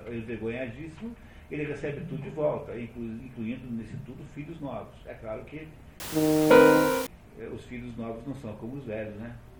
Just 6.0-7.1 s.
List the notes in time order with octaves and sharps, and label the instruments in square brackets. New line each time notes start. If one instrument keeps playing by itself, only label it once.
[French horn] D#3
[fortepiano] C4 A#4 B4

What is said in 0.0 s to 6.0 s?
envergonhadíssimo, ele recebe tudo de volta, incluindo nesse tudo filhos novos. É claro que